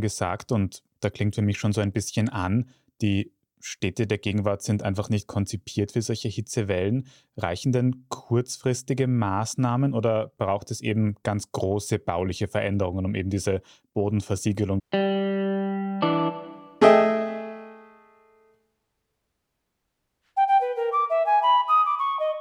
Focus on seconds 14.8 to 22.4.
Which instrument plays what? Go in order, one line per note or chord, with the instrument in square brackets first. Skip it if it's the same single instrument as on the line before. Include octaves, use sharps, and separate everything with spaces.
[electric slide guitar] G3
E3 D4
[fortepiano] A3 G#4 D#5 E5 G5
[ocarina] G5
G5
B4
A#4
D6
E5
G#5
B5
D#6
D6
C#6
D#5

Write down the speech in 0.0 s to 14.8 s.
gesagt, und da klingt für mich schon so ein bisschen an, die Städte der Gegenwart sind einfach nicht konzipiert für solche Hitzewellen. Reichen denn kurzfristige Maßnahmen oder braucht es eben ganz große bauliche Veränderungen, um eben diese Bodenversiegelung,